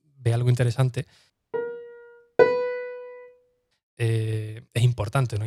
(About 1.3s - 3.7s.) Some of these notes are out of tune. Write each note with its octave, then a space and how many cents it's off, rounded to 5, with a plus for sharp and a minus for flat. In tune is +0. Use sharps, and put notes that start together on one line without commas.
A#4 +30
B4 +0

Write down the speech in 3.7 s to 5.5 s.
eh, es importante, ¿no?